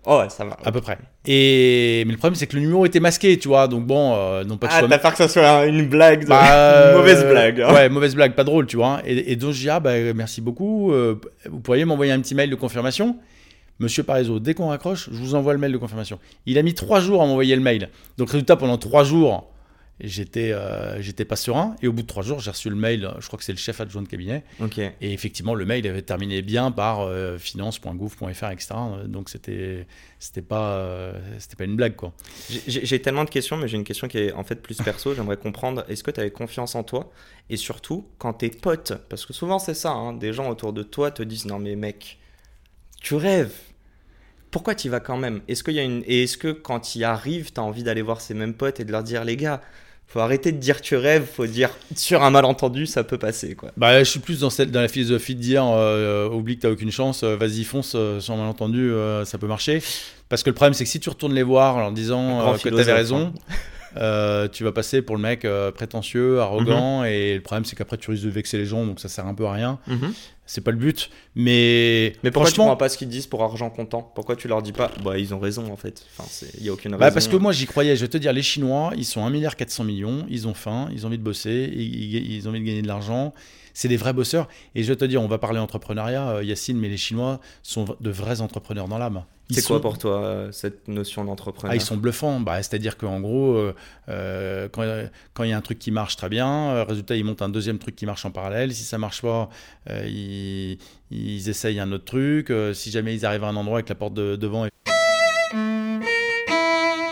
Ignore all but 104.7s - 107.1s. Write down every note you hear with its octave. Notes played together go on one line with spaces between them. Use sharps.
E5
A3
A#4
E4